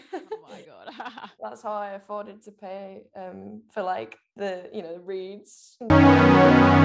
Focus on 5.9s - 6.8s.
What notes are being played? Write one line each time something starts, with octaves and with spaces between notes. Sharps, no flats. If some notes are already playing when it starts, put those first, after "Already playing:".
Already playing: F#2 D#3 C#4
B3
C#4